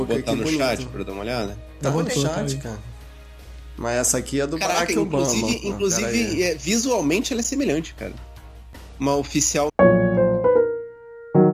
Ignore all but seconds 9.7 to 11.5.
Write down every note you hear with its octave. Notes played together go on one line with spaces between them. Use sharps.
B1 A#2 F3 C#5
C5
B4
A#4
D#3 F#3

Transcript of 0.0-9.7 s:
botar no bonito. chat pra dar uma olhada? Tá no chat, cara. Mas essa aqui é do Caraca, Barack Obama. Inclusive, inclusive é, visualmente ela é semelhante, cara. Uma oficial